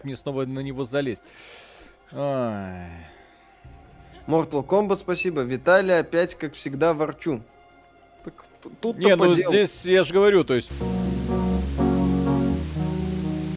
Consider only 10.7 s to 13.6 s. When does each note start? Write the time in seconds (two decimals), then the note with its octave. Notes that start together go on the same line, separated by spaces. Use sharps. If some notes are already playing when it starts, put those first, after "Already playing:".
Already playing: C#2
10.80 B2 F#3 A#3
11.05 C#2
11.29 B2 F#3 A#3
11.53 C#2
11.78 C#3 F#3 A#3 C#4
12.02 C#2
12.26 C#3 F#3 A#3 C#4
12.51 D#2
12.75 D#3 F#3
12.99 D#2
13.24 D#3 F#3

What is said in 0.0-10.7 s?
мне снова на него залезть? Ай. Mortal Kombat, спасибо. Виталий опять, как всегда, ворчун. Так тут Не, ну подел... здесь я же говорю, то есть